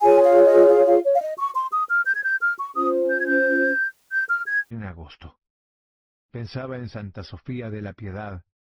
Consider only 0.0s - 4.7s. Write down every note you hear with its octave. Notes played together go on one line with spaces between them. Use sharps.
F4 G#4 C#5 G#5
F5
D#5
F5
F5
C#5
F5
D#5
C#6
C6
D#6
F6
G6
G#6
G6
F6
C#6
C#4 F4 C5 D#6
G6
G#6
G6
G6
F6
G#6